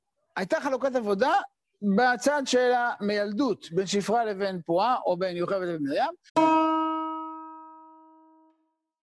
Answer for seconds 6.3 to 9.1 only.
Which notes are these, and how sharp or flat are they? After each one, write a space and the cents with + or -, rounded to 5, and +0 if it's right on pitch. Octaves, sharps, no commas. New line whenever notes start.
D#4 +40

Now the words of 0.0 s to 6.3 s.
הייתה חלוקת עבודה בצד של המילדות, בין שפרה לבין פועה, או בין יוכבד לבין מרים.